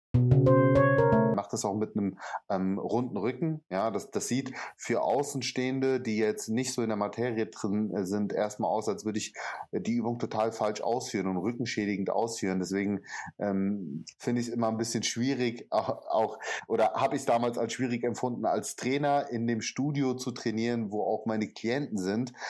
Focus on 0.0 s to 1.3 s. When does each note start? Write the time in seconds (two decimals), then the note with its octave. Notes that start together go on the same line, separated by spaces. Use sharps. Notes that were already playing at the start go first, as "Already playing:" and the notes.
0.14 B2
0.31 C#3
0.46 C5
0.75 C#5
0.98 A#4
1.12 A3